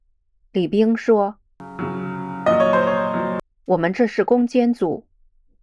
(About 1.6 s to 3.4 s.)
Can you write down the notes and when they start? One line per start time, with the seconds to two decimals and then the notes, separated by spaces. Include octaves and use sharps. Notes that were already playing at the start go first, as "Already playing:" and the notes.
Already playing: C#3 F#3
1.79 C#3 F#3
2.46 A#2 F#3 D#5
2.60 C#5
2.73 C5
2.87 C#5
3.14 A#2 F#3